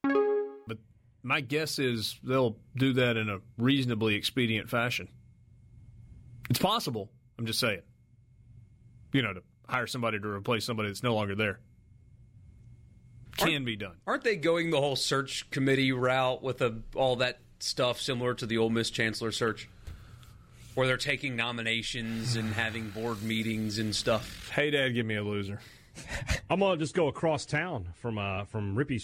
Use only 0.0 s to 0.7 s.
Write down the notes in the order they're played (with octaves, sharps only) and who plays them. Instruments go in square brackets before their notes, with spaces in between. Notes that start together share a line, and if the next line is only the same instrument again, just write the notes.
[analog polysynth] C#4
C#5
G#4